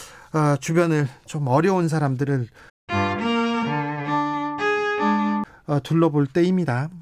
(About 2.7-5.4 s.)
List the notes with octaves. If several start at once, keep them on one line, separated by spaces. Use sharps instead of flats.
G2 F4
A#3 A#4
D3
D4
G#4
G#3 D4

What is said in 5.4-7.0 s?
어, 둘러볼 때입니다.